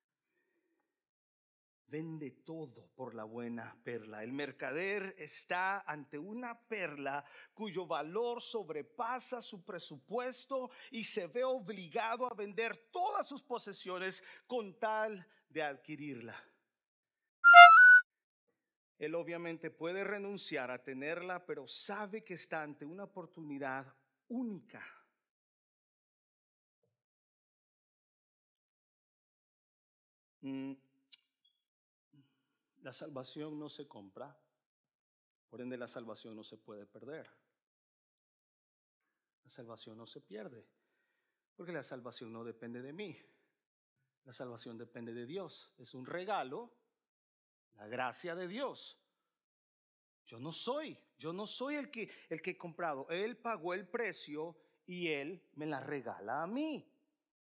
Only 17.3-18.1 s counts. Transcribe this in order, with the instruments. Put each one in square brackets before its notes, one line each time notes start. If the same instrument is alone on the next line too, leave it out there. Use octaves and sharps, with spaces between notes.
[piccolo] F6
[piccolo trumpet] F5 [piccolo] E6
[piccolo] F#6